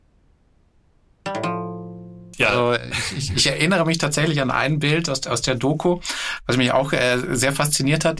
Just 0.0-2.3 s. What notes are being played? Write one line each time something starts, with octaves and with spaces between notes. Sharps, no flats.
G3
A2
F3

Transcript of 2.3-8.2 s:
Ja. Also ich, ich erinnere mich tatsächlich an ein Bild aus, aus der Doku, was mich auch äh, sehr fasziniert hat.